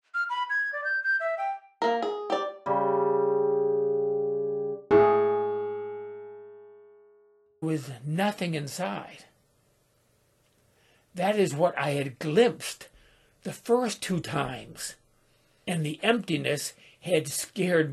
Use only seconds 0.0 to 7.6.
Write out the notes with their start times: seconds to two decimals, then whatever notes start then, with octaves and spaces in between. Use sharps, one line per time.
0.14 F6
0.29 B5
0.50 G#6
0.73 D5
0.84 G6
1.03 G6
1.20 E5
1.38 G5
1.82 A#3 A#4
2.02 G#4
2.30 G4 D5
2.66 C#3 G3
4.91 A2 G#4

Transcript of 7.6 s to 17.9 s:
was nothing inside. That is what I had glimpsed the first two times, and the emptiness had scared